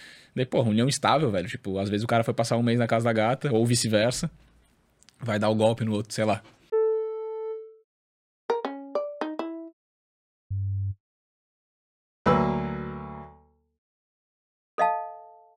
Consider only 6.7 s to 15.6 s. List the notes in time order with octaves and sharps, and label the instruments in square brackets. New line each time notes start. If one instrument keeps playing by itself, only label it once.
[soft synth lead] A4
[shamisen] A#4
C#4
D5
D#4
E4
[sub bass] G2
[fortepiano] D2 F#3 A#3 B4 E6
[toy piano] A4 D#5 F5 A5